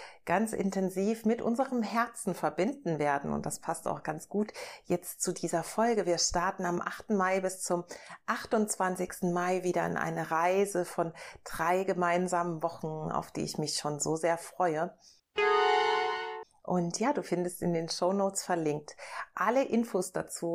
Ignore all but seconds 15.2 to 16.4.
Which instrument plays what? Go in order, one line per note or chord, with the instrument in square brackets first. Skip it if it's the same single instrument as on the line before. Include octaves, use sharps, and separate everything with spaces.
[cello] F#4 A4 [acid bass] G#4 [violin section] F#5 A#5 C6